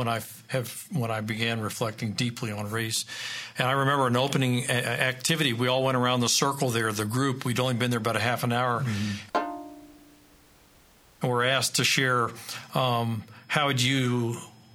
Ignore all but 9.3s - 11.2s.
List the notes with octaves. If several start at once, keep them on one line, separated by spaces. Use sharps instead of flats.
D4 D#4 F4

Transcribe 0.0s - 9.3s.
when I have when I began reflecting deeply on race. And I remember an opening a- activity. We all went around the circle there, the group. We'd only been there about a half an hour, mm-hmm.